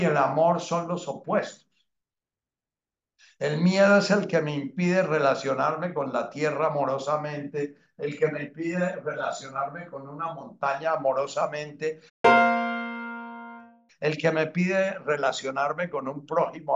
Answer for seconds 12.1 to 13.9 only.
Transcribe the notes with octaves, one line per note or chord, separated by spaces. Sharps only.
A#3 A#4 C5 F5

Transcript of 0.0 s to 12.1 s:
el amor son los opuestos. El miedo es el que me impide relacionarme con la tierra amorosamente, el que me impide relacionarme con una montaña amorosamente,